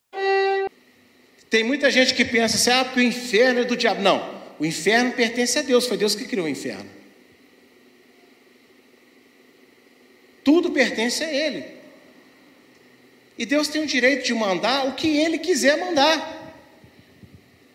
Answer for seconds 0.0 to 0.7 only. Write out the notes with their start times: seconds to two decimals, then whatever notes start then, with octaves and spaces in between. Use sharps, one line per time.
0.15 G4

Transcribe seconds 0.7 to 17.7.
Tem muita gente que pensa assim, ah, porque o inferno é do diabo. Não, o inferno pertence a Deus, foi Deus que criou o inferno. Tudo pertence a Ele. E Deus tem o direito de mandar o que Ele quiser mandar.